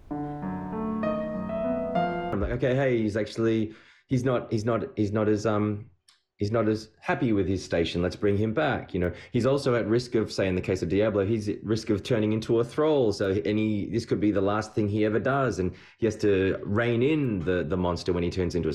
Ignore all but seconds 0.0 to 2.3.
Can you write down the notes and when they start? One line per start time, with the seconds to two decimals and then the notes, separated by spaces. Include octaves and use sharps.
0.11 D3
0.42 F#2
0.72 A3
1.03 D#3 D#5
1.34 F#2
1.49 E5
1.64 B3
1.95 F3 F5